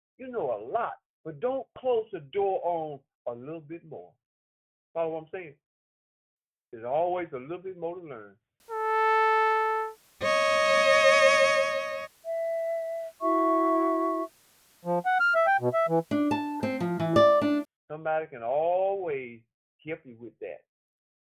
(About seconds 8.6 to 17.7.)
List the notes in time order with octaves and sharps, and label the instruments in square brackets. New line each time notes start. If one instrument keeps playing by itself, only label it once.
[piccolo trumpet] A4
[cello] C#5 D#5
[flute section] E5
E4 F#4 E5 C#6
[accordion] F3
F#5
F6
E5
G5
B2
E5
E3
[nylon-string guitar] D4
A5
C4
F3
E3
D5
D4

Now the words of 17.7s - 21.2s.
Somebody can always help you with that.